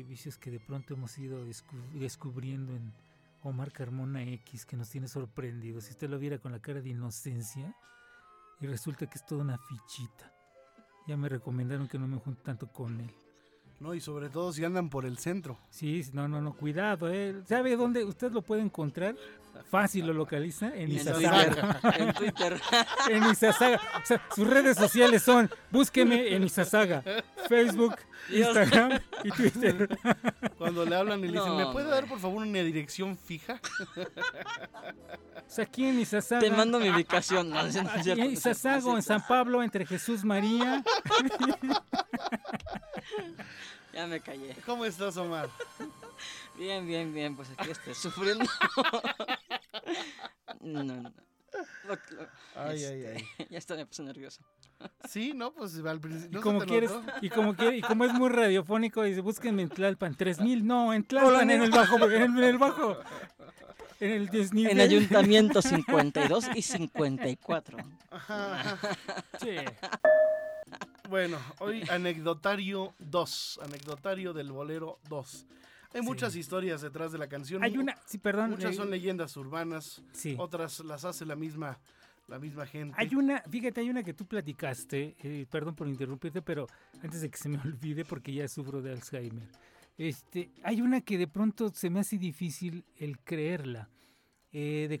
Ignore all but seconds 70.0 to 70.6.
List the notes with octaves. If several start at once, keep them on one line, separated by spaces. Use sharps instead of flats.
D#5